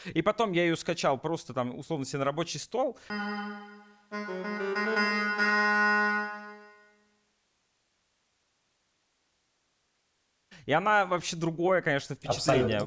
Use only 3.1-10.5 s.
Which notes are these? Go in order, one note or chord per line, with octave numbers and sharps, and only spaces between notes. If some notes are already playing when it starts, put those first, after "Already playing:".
Already playing: G#3
G#3
F#3
G#3
G3
G#3
A3
G#3
G#3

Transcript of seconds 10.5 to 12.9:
И она вообще другое, конечно, впечатление Абсолютно.